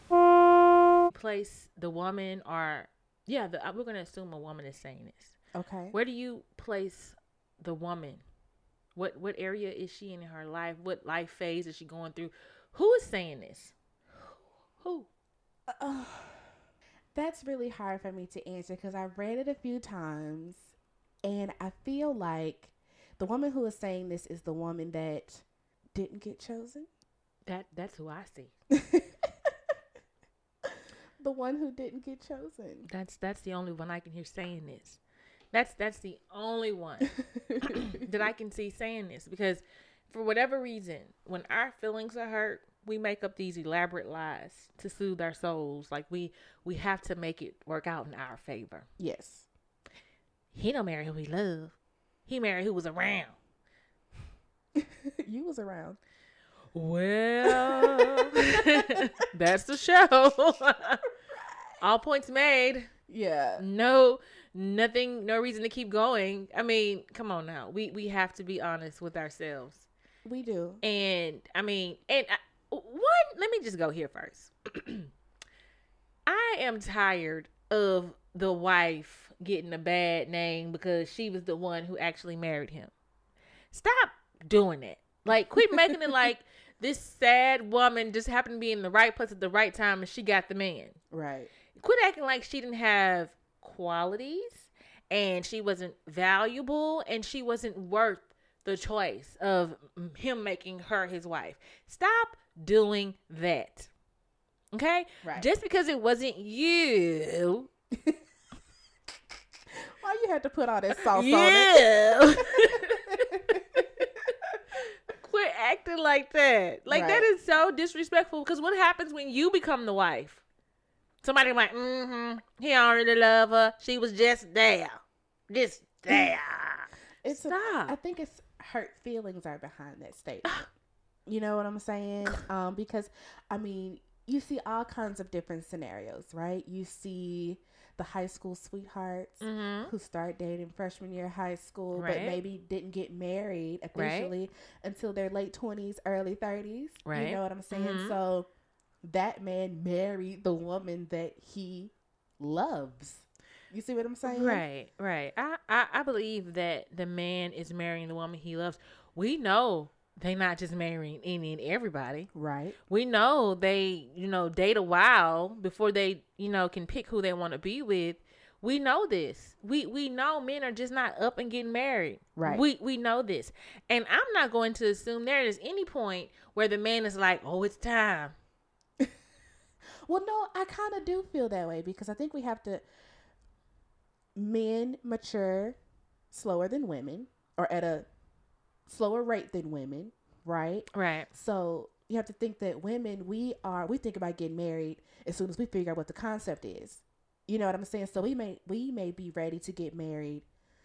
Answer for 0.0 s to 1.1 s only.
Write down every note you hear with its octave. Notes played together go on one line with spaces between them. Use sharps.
F4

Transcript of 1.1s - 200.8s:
place the woman or, yeah, the, uh, we're gonna assume a woman is saying this. Okay. Where do you place the woman? What what area is she in her life? What life phase is she going through? Who is saying this? Who? That's really hard for me to answer because I read it a few times and I feel like the woman who is saying this is the woman that didn't get chosen. That that's who I see. The one who didn't get chosen. That's that's the only one I can hear saying this. That's that's the only one that I can see saying this because for whatever reason, when our feelings are hurt, we make up these elaborate lies to soothe our souls. Like we we have to make it work out in our favor. Yes. He don't marry who he love. He married who was around. you was around. Well, that's the show. All points made. Yeah. No, nothing, no reason to keep going. I mean, come on now. We we have to be honest with ourselves. We do. And I mean, and I, one, let me just go here first. I am tired of the wife getting a bad name because she was the one who actually married him. Stop doing it. Like, quit making it like this sad woman just happened to be in the right place at the right time and she got the man. Right. Quit acting like she didn't have qualities and she wasn't valuable and she wasn't worth the choice of him making her his wife. Stop doing that. Okay? Right. Just because it wasn't you. Why you had to put all that sauce on it? Quit acting like that. Like that Right. is so disrespectful. Because what happens when you become the wife? Somebody like, mm-hmm. He already love her. She was just there, just there. It's a, Stop. I think it's hurt feelings are behind that statement. you know what I'm saying? Um, because I mean, you see all kinds of different scenarios, right? You see the high school sweethearts Mhm. who start dating freshman year of high school, but maybe didn't get married Right. officially until their late twenties, early thirties. Right. You know what I'm saying? Mhm. So that man married the woman that he loves. You see what I'm saying? Right, right. I, I, I believe that the man is marrying the woman he loves. We know they not just marrying any and everybody. Right. We know they, you know, date a while before they, you know, can pick who they want to be with. We know this. We we know men are just not up and getting married. Right. We we know this. And I'm not going to assume there is any point where the man is like, "Oh, it's time." Well, no, I kind of do feel that way because I think we have to. Men mature slower than women, or at a slower rate than women, right? Right. So you have to think that women, we are, we think about getting married as soon as we figure out what the concept is. You know what I'm saying? So we may, we may be ready to get married